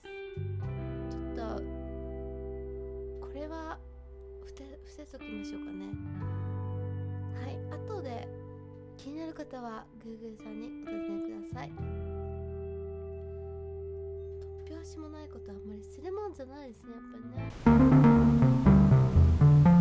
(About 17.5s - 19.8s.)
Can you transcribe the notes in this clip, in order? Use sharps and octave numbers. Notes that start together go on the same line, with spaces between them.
D2 A#3
C4
D3 C4
A#3
D2
C3
D2 G3
C3
E2
D3
F3